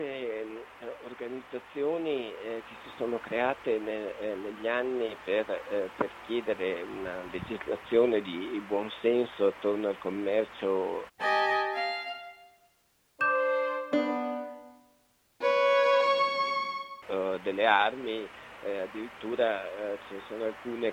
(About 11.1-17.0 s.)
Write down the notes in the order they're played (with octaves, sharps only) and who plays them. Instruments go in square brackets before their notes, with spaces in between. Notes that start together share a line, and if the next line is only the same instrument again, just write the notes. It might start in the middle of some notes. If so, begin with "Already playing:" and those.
[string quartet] G4 D#5 G#5 A5
F5
[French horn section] D4 C5 [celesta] D6 G6 E7
[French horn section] B3 [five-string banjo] D4
[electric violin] B4 [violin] C#5
[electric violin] C#6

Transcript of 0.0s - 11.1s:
eh, organizzazioni eh, che si sono create ne, eh, negli anni per, eh, per, chiedere una legislazione di buon senso attorno al commercio